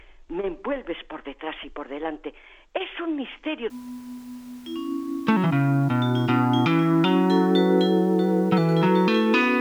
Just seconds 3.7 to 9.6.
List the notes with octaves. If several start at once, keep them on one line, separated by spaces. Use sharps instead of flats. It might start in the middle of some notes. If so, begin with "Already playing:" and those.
Already playing: B3
E4
C#4
A3
F#3
E3
C#3
B2
F#4
E4
B2 C#4
E4
E3
E4
F#3 C#4 F#4
E4 A4
F#4 B4
E4 A4
F#4 B4
F#3
E3 F#4 B4
B4
E4 A4
F#3
F#4 B4
A3
E4 A4
B3 C#4 F#4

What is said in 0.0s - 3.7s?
me envuelves por detrás y por delante. Es un misterio